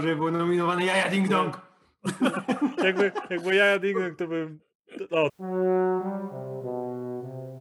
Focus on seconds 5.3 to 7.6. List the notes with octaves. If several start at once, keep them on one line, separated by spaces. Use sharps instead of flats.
F#3
G3
C3
B2
C3